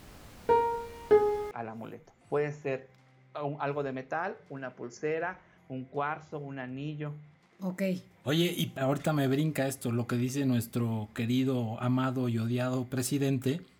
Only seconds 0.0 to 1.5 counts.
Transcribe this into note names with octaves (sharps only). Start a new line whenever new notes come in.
A#4
G#4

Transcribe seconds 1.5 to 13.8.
al amuleto. Puede ser algo de metal, una pulsera, un cuarzo, un anillo. Ok. Oye, y ahorita me brinca esto, lo que dice nuestro querido, amado y odiado presidente,